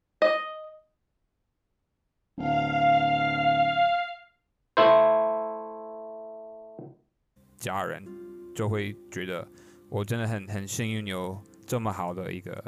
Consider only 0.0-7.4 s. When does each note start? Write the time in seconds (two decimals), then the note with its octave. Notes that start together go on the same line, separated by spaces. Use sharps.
0.22 D#5
2.37 D1 F5
4.77 A3 E4 C5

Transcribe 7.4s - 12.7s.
家人，就会觉得我真的很很幸运有这么好的一个